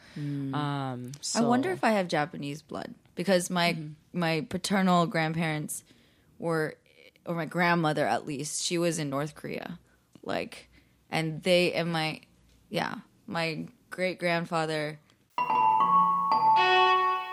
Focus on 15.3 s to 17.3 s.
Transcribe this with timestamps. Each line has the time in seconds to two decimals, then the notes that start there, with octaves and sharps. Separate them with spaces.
15.38 B5
15.50 A5
15.55 B5
15.80 C#6
16.32 A5
16.57 F#4